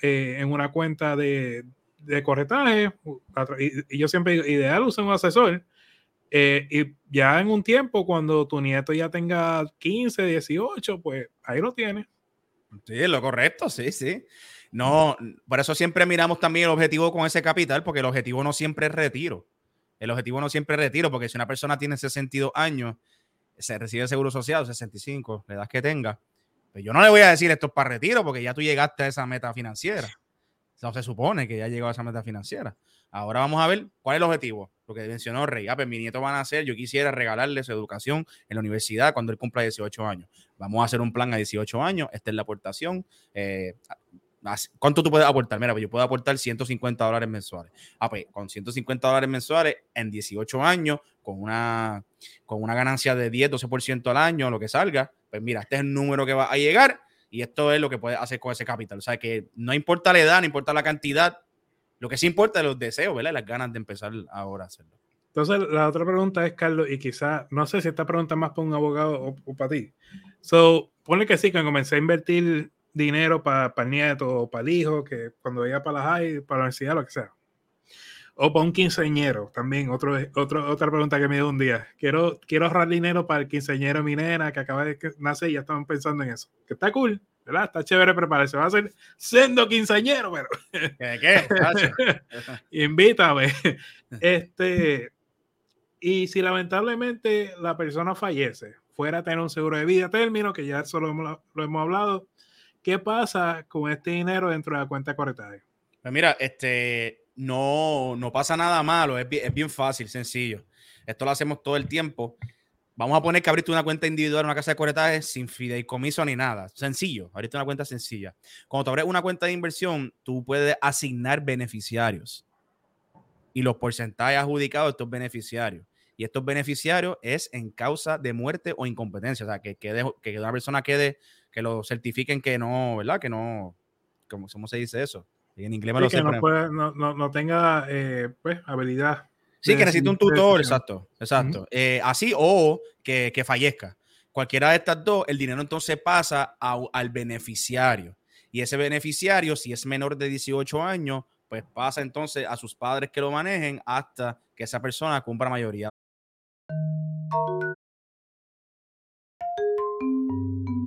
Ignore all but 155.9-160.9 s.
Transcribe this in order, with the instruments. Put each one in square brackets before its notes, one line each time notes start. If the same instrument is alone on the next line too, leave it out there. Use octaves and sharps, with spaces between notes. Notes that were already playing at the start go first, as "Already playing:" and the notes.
[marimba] D#3
A#4 E5 A#5 C#6
F#4
F#6
F5
G#4
C6
C4
G2
B3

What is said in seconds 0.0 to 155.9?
eh, en una cuenta de, de corretaje, y, yo siempre digo, ideal usa un asesor, eh, y ya en un tiempo, cuando tu nieto ya tenga 15, 18, pues ahí lo tienes. Sí, lo correcto, sí, sí. No, por eso siempre miramos también el objetivo con ese capital, porque el objetivo no siempre es retiro. El objetivo no siempre es retiro, porque si una persona tiene 62 años, se recibe seguro social, 65, la edad que tenga, pues yo no le voy a decir esto es para retiro, porque ya tú llegaste a esa meta financiera. O se supone que ya llegó a esa meta financiera. Ahora vamos a ver cuál es el objetivo. Lo que mencionó Rey. Ah, pues mi nieto van a hacer, yo quisiera regalarle su educación en la universidad cuando él cumpla 18 años. Vamos a hacer un plan a 18 años. Esta es la aportación. Eh, ¿Cuánto tú puedes aportar? Mira, pues yo puedo aportar 150 dólares mensuales. Ah, pues con 150 dólares mensuales en 18 años, con una, con una ganancia de 10, 12% al año, lo que salga, pues mira, este es el número que va a llegar y esto es lo que puedes hacer con ese capital. O sea, que no importa la edad, no importa la cantidad, lo que sí importa es los deseos, ¿verdad? Las ganas de empezar ahora a hacerlo. Entonces, la otra pregunta es, Carlos, y quizás, no sé si esta pregunta es más para un abogado o, para ti. So, pone que sí, que comencé a invertir dinero para pa el nieto o para el hijo, que cuando vaya para la high, para la universidad, lo que sea. O para un quinceañero, también, otro, otro, otra pregunta que me dio un día. Quiero, quiero ahorrar dinero para el quinceañero mi nena que acaba de nacer y ya estaban pensando en eso. Que está cool, ¿verdad? Está chévere prepararse. Va a ser siendo quinceañero, pero... ¿Qué? qué? Invítame. Este... Y si lamentablemente la persona fallece, fuera a tener un seguro de vida término, que ya eso lo hemos, lo hemos hablado, ¿qué pasa con este dinero dentro de la cuenta de corretaje? Pues mira, este, no, no pasa nada malo, es bien, fácil, sencillo. Esto lo hacemos todo el tiempo. Vamos a poner que abriste una cuenta individual en una casa de corretaje sin fideicomiso ni nada. Sencillo, abriste una cuenta sencilla. Cuando te abres una cuenta de inversión, tú puedes asignar beneficiarios y los porcentajes adjudicados de estos beneficiarios. Y estos beneficiarios es en causa de muerte o incompetencia. O sea, que, quede, que una persona quede, que lo certifiquen que no, ¿verdad? Que no, ¿cómo, cómo se dice eso? En inglés me sí, lo que no, puede, no, no, no, tenga, eh, pues, habilidad. Sí, que necesite un tutor, exacto, exacto. Uh -huh. eh, así o que, que, fallezca. Cualquiera de estas dos, el dinero entonces pasa a, al beneficiario. Y ese beneficiario, si es menor de 18 años, pues pasa entonces a sus padres que lo manejen hasta que esa persona cumpla mayoría